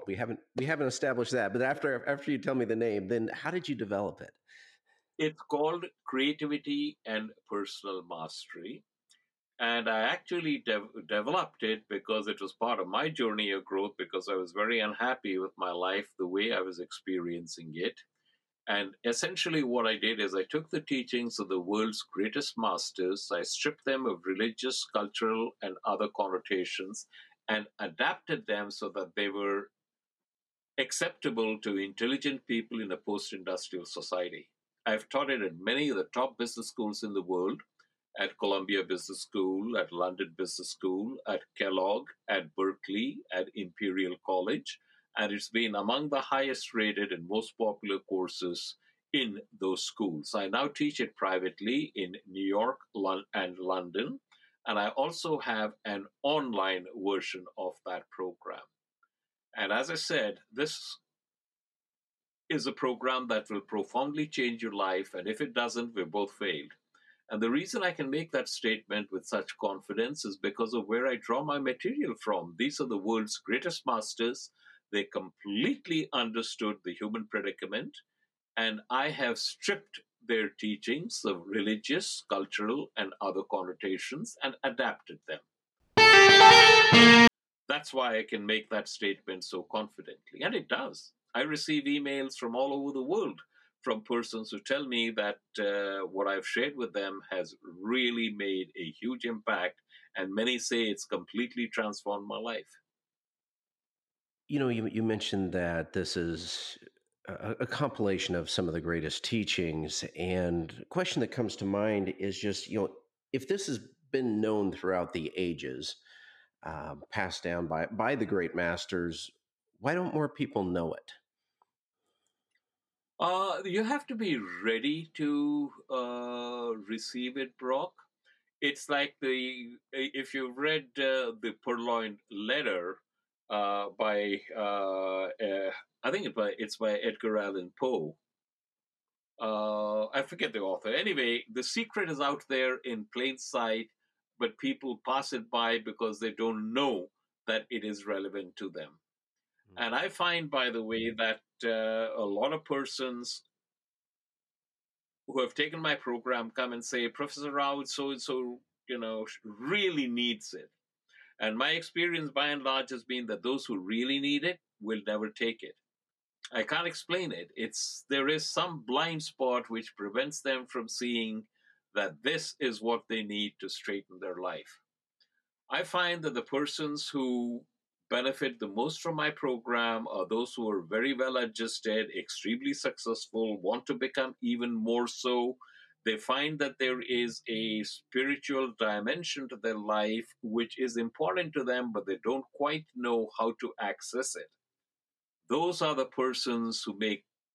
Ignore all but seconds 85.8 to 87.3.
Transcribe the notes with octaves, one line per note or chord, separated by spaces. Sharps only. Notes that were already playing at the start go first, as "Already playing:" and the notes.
A4
G4
G4
A4
A#4
A4
A#3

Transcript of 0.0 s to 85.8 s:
We haven't we haven't established that. But after after you tell me the name, then how did you develop it? It's called Creativity and Personal Mastery. And I actually de- developed it because it was part of my journey of growth because I was very unhappy with my life, the way I was experiencing it. And essentially, what I did is I took the teachings of the world's greatest masters, I stripped them of religious, cultural, and other connotations, and adapted them so that they were acceptable to intelligent people in a post industrial society. I've taught it in many of the top business schools in the world at Columbia Business School, at London Business School, at Kellogg, at Berkeley, at Imperial College, and it's been among the highest rated and most popular courses in those schools. I now teach it privately in New York and London, and I also have an online version of that program. And as I said, this is a program that will profoundly change your life. And if it doesn't, we've both failed. And the reason I can make that statement with such confidence is because of where I draw my material from. These are the world's greatest masters. They completely understood the human predicament. And I have stripped their teachings of religious, cultural, and other connotations and adapted them.